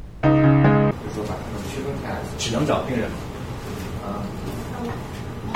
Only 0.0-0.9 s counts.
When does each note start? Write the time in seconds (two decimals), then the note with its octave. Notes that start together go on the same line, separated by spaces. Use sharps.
0.23 C#2 D#4
0.44 C#3
0.64 G#3